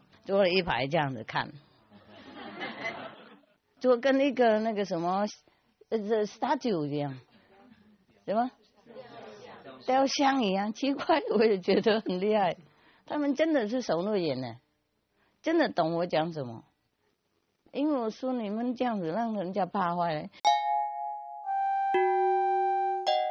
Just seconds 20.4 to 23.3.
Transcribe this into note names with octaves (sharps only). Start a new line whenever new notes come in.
F5 G#5
G5
F#4
D#5 F#5 G5